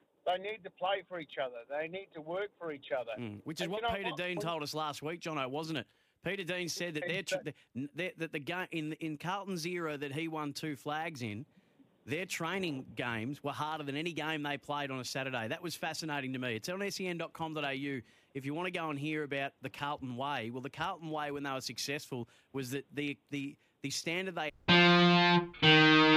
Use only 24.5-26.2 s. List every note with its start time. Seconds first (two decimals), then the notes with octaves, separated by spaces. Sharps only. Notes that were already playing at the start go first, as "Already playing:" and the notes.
24.69 F3
25.63 D#3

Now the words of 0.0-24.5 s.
They need to play for each other. They need to work for each other. Mm, which is and what Peter what? Dean told us last week, Jono, wasn't it? Peter Dean said that they're, that the game in in Carlton's era that he won two flags in, their training games were harder than any game they played on a Saturday. That was fascinating to me. It's on sen.com.au if you want to go and hear about the Carlton way. Well, the Carlton way when they were successful was that the the the standard they